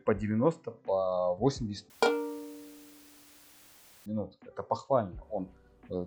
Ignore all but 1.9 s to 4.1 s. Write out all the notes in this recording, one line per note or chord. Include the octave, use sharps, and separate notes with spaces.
D4 A#4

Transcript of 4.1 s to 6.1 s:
минут. Это похвально. Он э,